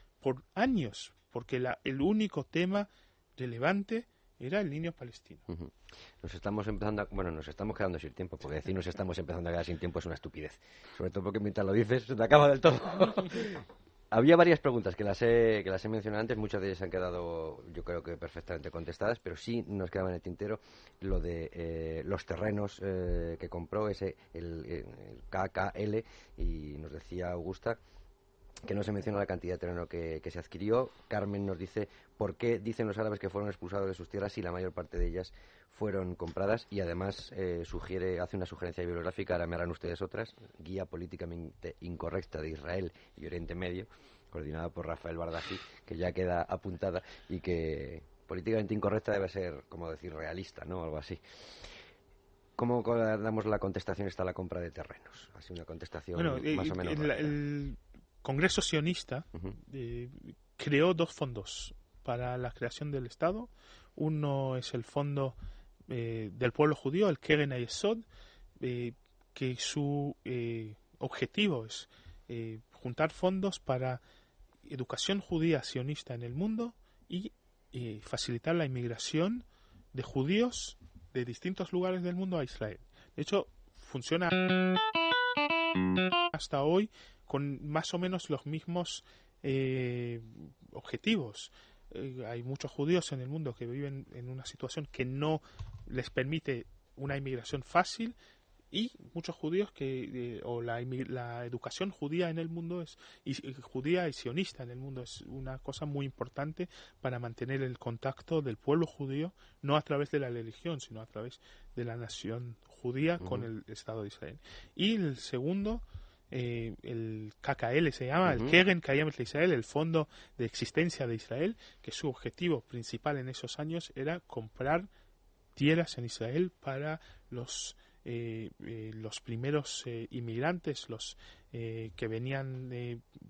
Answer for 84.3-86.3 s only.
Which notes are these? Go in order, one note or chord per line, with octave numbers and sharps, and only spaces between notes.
F#3
F#3
A4
E4
B4
D4
E4
F#2
F#3
F4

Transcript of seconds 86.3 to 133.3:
hasta hoy con más o menos los mismos eh, objetivos. Eh, hay muchos judíos en el mundo que viven en una situación que no les permite una inmigración fácil y muchos judíos que eh, o la, la, educación judía en el mundo es y, judía y sionista en el mundo es una cosa muy importante para mantener el contacto del pueblo judío no a través de la religión sino a través de la nación judía con el Estado de Israel y el segundo eh, el KKL se llama, el Keren Kayemet Israel, el Fondo de Existencia de Israel, que su objetivo principal en esos años era comprar tierras en Israel para los eh, eh, los primeros inmigrantes, los que venían